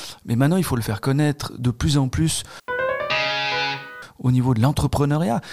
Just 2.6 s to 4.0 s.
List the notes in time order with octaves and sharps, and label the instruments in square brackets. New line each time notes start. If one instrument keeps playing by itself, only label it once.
[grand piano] B4
C5
C#5
D5
[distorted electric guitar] C#3 [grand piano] D#5
[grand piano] B4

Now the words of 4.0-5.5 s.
au niveau de l'entrepreneuriat.